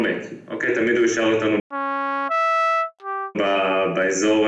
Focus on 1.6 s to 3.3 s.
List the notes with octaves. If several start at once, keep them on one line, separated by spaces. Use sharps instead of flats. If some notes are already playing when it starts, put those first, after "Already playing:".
C#4
E5
G4